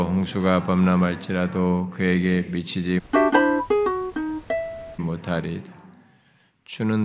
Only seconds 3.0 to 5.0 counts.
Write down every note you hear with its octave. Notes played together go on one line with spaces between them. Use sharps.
D4 F#4 G4 E5
D4 E4 C5 B5
G#4
F#4
D#4
E5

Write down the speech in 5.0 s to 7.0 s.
못하리이다. 주는